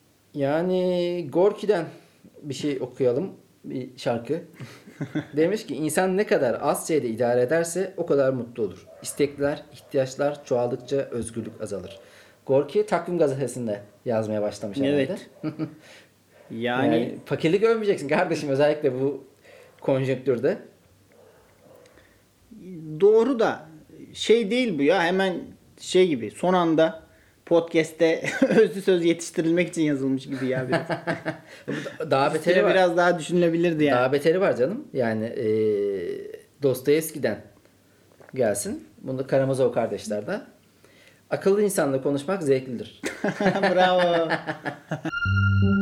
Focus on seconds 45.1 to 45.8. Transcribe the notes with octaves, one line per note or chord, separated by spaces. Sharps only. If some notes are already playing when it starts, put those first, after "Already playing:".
Already playing: F6
G2
G3